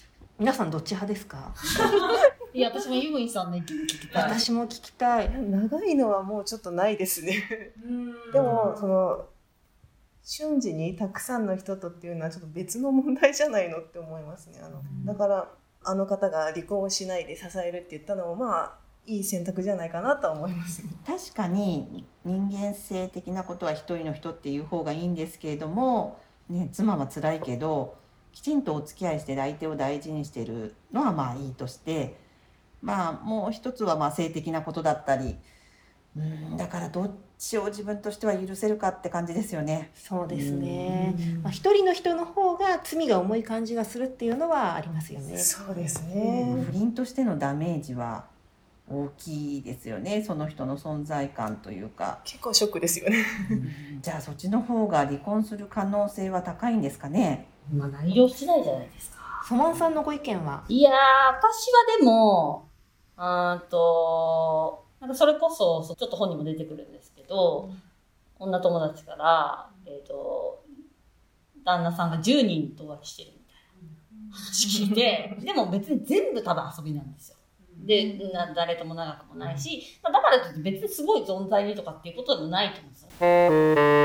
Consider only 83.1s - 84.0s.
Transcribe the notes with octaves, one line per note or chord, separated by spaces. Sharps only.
F3
D#3
D3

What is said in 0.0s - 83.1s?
皆さんどっち派ですか？いや、私もユーミンさんの意見聞きたい。私も聞きたい。長いのはもうちょっとないですね。でもその瞬時にたくさんの人とっていうのはちょっと別の問題じゃないのって思いますね。あのだからあの方が離婚をしないで支えるって言ったのもまあいい選択じゃないかなとは思いますね。確かに人間性的なことは一人の人っていう方がいいんですけれども、ね、妻は辛いけどきちんとお付き合いしてる相手を大事にしてるのはまあいいとしてまあもう一つはまあ性的なことだったりうんだからどっちを自分としては許せるかって感じですよね。そうですね。まあ一人の人の方が罪が重い感じがするっていうのはありますよね。そうですね。不倫としてのダメージは大きいですよねその人の存在感というか。結構ショックですよね。じゃあそっちの方が離婚する可能性は高いんですかね？まあ内容次第じゃないですか。ソマンさんのご意見は？いやー、私はでも、うーんと、なんかそれこそ、ちょっと本にも出てくるんですけど、女友達から、えっ、と、旦那さんが10人と浮気してるみたいな話聞いて、でも別に全部多分遊びなんですよ。で、な誰とも長くもないし、まあ、だからといって別にすごい存在にとかっていうことでもないと思うんですよ。